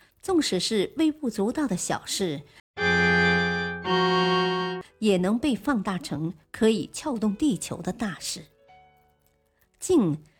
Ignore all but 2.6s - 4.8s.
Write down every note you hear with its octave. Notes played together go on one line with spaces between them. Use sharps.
F2 F3 G#4 G5 D6 A6
F3 F#4 A#5 C#6 F6 G6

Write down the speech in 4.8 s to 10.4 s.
也能被放大成可以撬动地球的大事。静